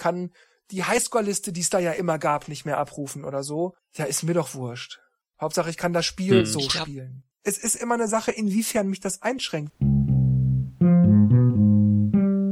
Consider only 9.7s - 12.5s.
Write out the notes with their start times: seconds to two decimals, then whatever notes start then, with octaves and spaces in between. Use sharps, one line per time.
9.81 C#2
10.08 C2
10.81 F3
11.04 G#2
11.30 B2
11.55 G#2
12.14 G3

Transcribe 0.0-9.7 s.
kann die Highscore-Liste, die es da ja immer gab, nicht mehr abrufen oder so. Ja, ist mir doch wurscht. Hauptsache, ich kann das Spiel hm. so spielen es ist immer eine Sache, inwiefern mich das einschränkt.